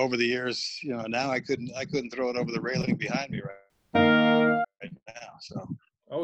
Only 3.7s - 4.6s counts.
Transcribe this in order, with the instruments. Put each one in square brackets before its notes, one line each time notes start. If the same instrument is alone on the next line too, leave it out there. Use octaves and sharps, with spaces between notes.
[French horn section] D#3 A#3 [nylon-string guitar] D#4 [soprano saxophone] A#4 [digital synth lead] F5